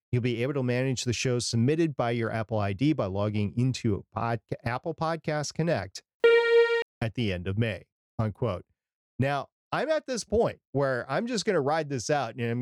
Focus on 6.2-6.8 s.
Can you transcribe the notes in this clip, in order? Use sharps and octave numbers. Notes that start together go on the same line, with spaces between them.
A#4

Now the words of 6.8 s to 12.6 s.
at the end of May. Unquote. Now, I'm at this point where I'm just going to ride this out and I'm